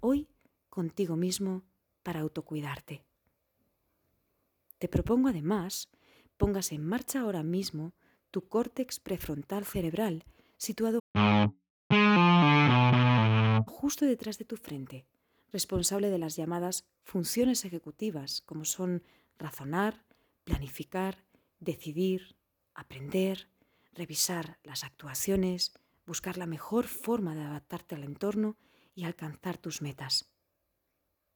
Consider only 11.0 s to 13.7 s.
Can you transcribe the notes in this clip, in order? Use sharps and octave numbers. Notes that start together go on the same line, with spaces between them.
G#2
G#3
F3
D3
B2
B2
A2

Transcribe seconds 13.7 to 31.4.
justo detrás de tu frente, responsable de las llamadas funciones ejecutivas como son razonar, planificar, decidir, aprender, revisar las actuaciones, buscar la mejor forma de adaptarte al entorno y alcanzar tus metas.